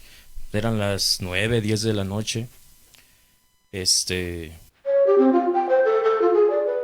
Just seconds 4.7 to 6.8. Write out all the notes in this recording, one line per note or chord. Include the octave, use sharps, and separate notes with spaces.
C#5
G4
C4
F4
G5
C5
A4
A4
F4
G#4
D5
B4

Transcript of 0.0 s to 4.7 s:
eran las 9, 10 de la noche. Este